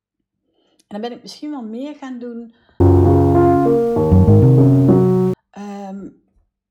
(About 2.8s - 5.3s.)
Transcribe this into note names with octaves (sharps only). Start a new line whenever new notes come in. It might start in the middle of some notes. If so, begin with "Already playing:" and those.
Already playing: C#2 F#2 F#3
C#3
F4
A#3
D#2
F#2
G#2 D#3
C3
F#2
F#3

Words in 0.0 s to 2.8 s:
En dan ben ik misschien wel meer gaan doen